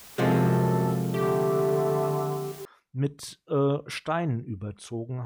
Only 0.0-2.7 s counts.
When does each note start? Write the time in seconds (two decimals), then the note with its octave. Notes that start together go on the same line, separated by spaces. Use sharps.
0.18 F#2 C3 F3 G#3 A4
1.14 D3 A3 G4